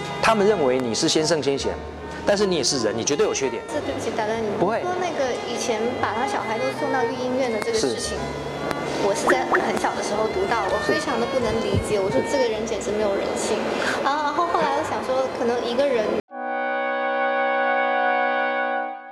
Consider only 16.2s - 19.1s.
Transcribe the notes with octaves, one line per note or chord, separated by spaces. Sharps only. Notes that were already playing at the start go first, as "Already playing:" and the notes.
B3 D#4 C#5 F#5 G5